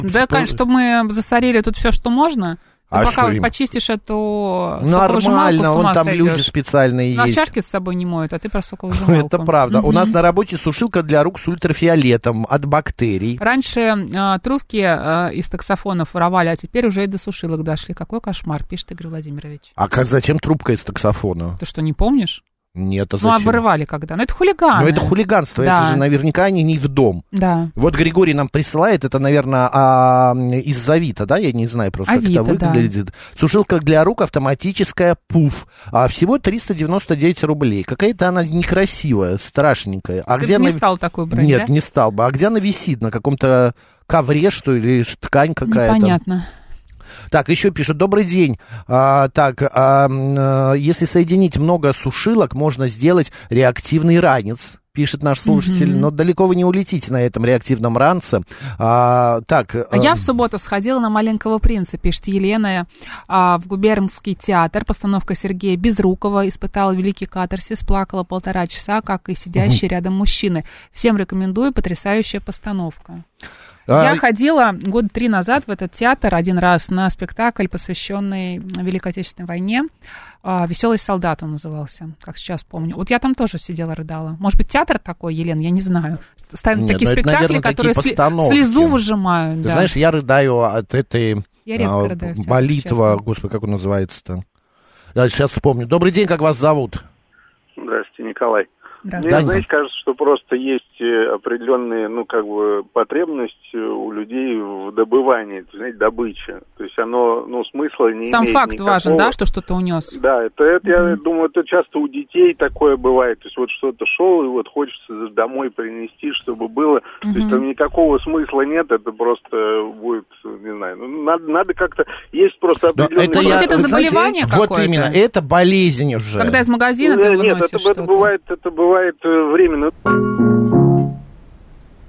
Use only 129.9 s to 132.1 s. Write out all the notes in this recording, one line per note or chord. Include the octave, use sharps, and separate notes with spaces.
B2 G#3 C#6 F6
A#2 G#3
C#3 F3 G#3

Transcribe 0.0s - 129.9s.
вы да, что- конечно, чтобы мы засорили тут все, что можно. А пока что им? почистишь эту Нормально, ума там люди сойдешь. специальные У нас есть. чашки с собой не моют, а ты про соковыжималку. Это правда. У нас на работе сушилка для рук с ультрафиолетом от бактерий. Раньше э, трубки э, из таксофонов воровали, а теперь уже и до сушилок дошли. Какой кошмар, пишет Игорь Владимирович. А как, зачем трубка из таксофона? Ты что, не помнишь? Нет, а Ну, зачем? обрывали когда. Ну, это хулиганы. Ну, это хулиганство, Да. это же наверняка они не в дом. Да. Вот Григорий нам присылает, это, наверное, а, из Авито, да? Я не знаю просто, как Авито, это да. выглядит. Сушилка для рук автоматическая пуф. А, всего 399 рублей. Какая-то она некрасивая, страшненькая. А Ты где не она... стал такой брать, Нет, да? не стал бы. А где она висит? На каком-то ковре, что ли, ткань какая-то? Непонятно. Так, еще пишут, добрый день. А, так, а, а, если соединить много сушилок, можно сделать реактивный ранец. пишет наш слушатель, но далеко вы не улетите на этом реактивном ранце. А, так. А я в субботу сходила на «Маленького принца», пишет Елена, а, в губернский театр. Постановка Сергея Безрукова. Испытала великий катарсис, плакала полтора часа, как и сидящие рядом мужчины. Всем рекомендую, потрясающая постановка. Я А, ходила год три назад в этот театр один раз на спектакль, посвященный Великой Отечественной войне. «Веселый солдат» он назывался, как сейчас помню. Вот я там тоже сидела, рыдала. Может быть, театр такой, Елена, я не знаю. Ставят Нет, такие ну это, спектакли, наверное, которые такие постановки. слезу выжимают. Ты да. знаешь, я рыдаю от этой Я редко а, рыдаю молитва, честно. господи, как он называется-то? Да, сейчас вспомню. Добрый день, как вас зовут? Здравствуйте, Николай. Здравствуйте. Мне, знаете, кажется, что просто есть э, определенные, ну, как бы, потребность э, у людей в добывании, знаете, добыча. То есть оно, ну, смысла не Сам имеет факт никакого. важен, да, что что-то унес. Да, это, это я думаю, это часто у детей такое бывает. То есть вот что-то шел, и вот хочется домой принести, чтобы было. То есть там никакого смысла нет, это просто будет, не знаю, ну, надо, надо как-то... Есть просто определенные... это Может я, это вы знаете, заболевание Вот какое-то? именно, это болезнь уже. Когда из магазина ты Нет, это, что-то. это бывает, это бывает э, временно.